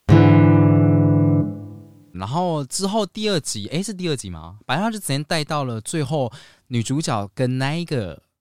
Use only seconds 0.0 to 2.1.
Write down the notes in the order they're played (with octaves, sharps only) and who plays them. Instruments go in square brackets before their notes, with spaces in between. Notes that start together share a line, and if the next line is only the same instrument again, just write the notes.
[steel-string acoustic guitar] G#2 D3 E3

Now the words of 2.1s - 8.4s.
然后之后第二集，诶，是第二集吗？反正他就直接带到了最后，女主角跟那一个